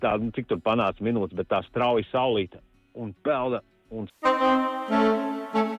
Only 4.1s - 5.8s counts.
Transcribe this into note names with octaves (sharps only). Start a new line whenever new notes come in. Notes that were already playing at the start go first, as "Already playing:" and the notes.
C4 D#4
C4 D#4
A3 C#4
A3 C#4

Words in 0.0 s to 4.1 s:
tā, nu, cik tur panāca minūtes, bet tā strauji saulīta un pelda un